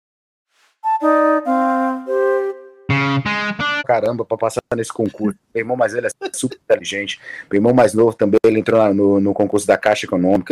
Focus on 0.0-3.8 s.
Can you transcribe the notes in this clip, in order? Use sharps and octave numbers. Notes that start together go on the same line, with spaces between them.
A5
D#4 D5
C4 F5
G4 C5
C#3
G#3
D4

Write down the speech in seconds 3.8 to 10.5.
caramba pra passar nesse concurso. Meu irmão mais velho é super inteligente. Meu irmão mais novo também, ele entrou no, no concurso da Caixa Econômica.